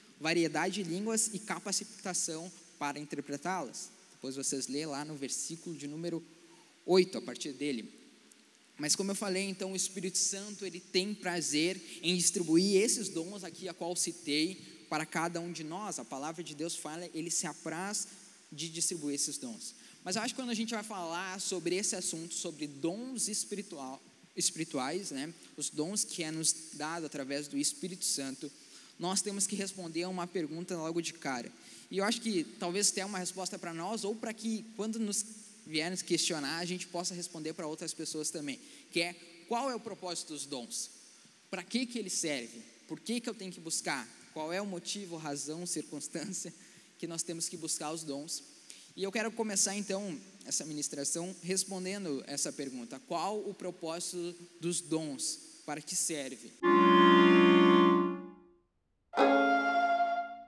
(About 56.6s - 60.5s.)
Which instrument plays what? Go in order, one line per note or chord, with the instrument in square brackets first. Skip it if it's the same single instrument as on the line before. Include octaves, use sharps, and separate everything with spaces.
[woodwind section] F#3 G#3 C#4 D4 F4
[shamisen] A3 C#4 G#4 [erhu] F5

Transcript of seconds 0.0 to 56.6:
variedade de línguas e capacitação para interpretá-las. Depois vocês lê lá no versículo de número 8, a partir dele. Mas como eu falei, então o Espírito Santo ele tem prazer em distribuir esses dons aqui a qual citei para cada um de nós. A palavra de Deus fala, ele se apraz de distribuir esses dons. Mas eu acho que quando a gente vai falar sobre esse assunto, sobre dons espiritual, espirituais, né, os dons que é nos dado através do Espírito Santo, nós temos que responder a uma pergunta logo de cara. E eu acho que talvez tenha uma resposta para nós ou para que quando nos vier nos questionar, a gente possa responder para outras pessoas também, que é qual é o propósito dos dons? Para que, que ele serve? Por que, que eu tenho que buscar? Qual é o motivo, razão, circunstância que nós temos que buscar os dons? E eu quero começar então essa ministração respondendo essa pergunta: qual o propósito dos dons? Para que serve?